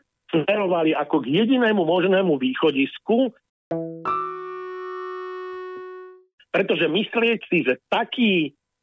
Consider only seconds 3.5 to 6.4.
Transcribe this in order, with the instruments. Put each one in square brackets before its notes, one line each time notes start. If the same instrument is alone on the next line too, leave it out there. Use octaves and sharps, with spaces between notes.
[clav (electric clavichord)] E3
[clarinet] F#4 [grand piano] D6 E6